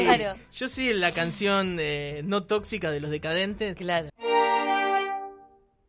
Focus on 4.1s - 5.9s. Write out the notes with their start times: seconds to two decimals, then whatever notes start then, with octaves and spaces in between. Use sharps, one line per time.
4.21 A#3 D4 G4 A#4 A#5
4.66 G4 G5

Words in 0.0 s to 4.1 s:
Claro. Yo soy la canción eh, no tóxica de los decadentes. Claro.